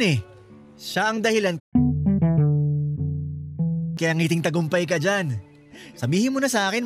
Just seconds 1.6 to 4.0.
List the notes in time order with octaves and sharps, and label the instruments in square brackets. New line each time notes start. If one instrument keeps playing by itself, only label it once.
[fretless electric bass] E2 D3 B3
G3
E3
D3
F2 D3
E3